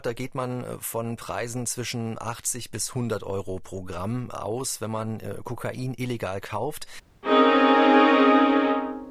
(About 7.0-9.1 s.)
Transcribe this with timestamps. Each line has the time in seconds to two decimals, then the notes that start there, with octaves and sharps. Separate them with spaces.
7.24 C4 C#4 D#4 G#4 A#4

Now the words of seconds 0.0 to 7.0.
Da geht man äh, von Preisen zwischen 80 bis 100 Euro pro Gramm aus, wenn man äh, Kokain illegal kauft.